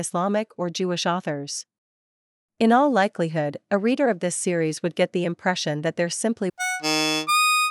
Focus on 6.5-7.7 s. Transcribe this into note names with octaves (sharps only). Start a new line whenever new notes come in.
F#5
D#3
D#6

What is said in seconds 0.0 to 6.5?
Islamic or Jewish authors. In all likelihood, a reader of this series would get the impression that there simply